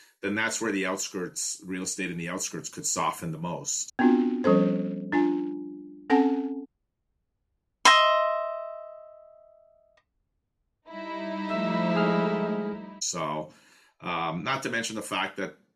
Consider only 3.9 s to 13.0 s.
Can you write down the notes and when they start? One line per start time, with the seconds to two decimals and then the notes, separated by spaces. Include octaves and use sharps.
3.99 B3 C4 D4 F4 F#4
4.44 F3 G3 C#4 A4 C5
5.12 D4 F4 G#5
6.10 C4 C#4 A4 F#5 G#5 A5
7.85 D#5 E5 C6
10.88 G3 D#4 E4
11.48 F3 A3 E5
11.95 G#3 G#4 F6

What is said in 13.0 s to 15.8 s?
So, um, not to mention the fact that,